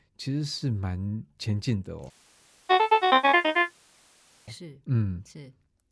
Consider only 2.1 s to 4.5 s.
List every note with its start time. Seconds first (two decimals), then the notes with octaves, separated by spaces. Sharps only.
2.70 F#4
2.79 A4
2.91 A4
3.02 F#4
3.12 C4
3.23 C#4
3.33 F4
3.44 D#4
3.56 F4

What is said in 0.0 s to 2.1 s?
其实是蛮前进的哦。